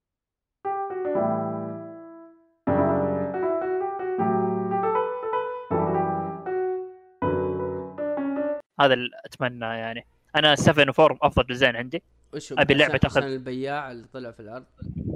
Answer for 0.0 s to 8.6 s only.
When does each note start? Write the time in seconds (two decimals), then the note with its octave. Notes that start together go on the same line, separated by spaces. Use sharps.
0.65 G4
0.90 F#4
1.05 D4
1.15 A2 E3 G3 E4
2.67 F#2 C#3 G3 D4
2.78 E4
2.89 D4
3.34 F#4
3.43 E4
3.61 F#4
3.80 G4
3.99 F#4
4.18 A2 F#3 G4
4.71 G4
4.83 A4
4.95 B4
5.23 A4
5.33 B4
5.70 F#2 E3 G3 A4
5.79 G4
5.86 F#4
5.94 G4
6.46 F#4
7.22 F#2 D3 F#3 B4
7.59 B4
7.98 D4
8.17 C#4
8.36 D4